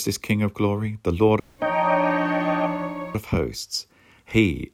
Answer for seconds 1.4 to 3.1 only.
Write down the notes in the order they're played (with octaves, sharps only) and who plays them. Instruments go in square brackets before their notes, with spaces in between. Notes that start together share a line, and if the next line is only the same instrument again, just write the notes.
[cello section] F3 C#5 [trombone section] D4 [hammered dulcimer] D#4 [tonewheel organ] D#5 G5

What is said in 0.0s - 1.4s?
this King of glory? The Lord